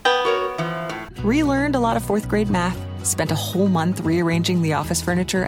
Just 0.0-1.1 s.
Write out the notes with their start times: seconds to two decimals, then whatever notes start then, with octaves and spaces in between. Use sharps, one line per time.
0.05 B3 G5
0.25 F#4 A#4 C#5
0.58 E3 F3
0.89 A2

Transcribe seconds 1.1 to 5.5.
relearned a lot of fourth grade math, spent a whole month rearranging the office furniture